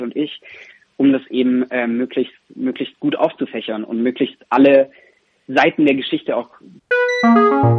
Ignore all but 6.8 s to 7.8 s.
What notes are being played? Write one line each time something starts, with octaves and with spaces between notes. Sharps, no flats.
B4
B6
A#3
G#4
C#4
A#2